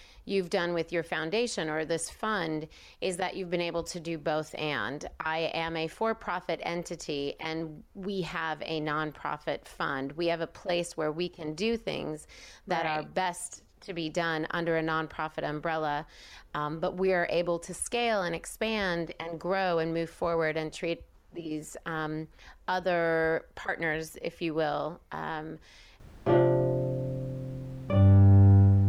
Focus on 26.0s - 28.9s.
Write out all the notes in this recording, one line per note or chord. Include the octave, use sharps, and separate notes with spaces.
C3 F3 D4
G2 D5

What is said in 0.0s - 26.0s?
you've done with your foundation or this fund is that you've been able to do both and. I am a for profit entity and we have a nonprofit fund. We have a place where we can do things that right. are best to be done under a nonprofit umbrella. Um, but we are able to scale and expand and grow and move forward and treat these um, other partners, if you will, um,